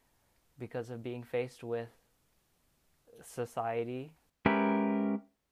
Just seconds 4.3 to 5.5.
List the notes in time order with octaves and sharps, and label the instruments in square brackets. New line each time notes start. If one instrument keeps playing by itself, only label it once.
[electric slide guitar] G#3 C#4 G4 A#4 B4 E5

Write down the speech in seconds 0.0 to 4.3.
because of being faced with society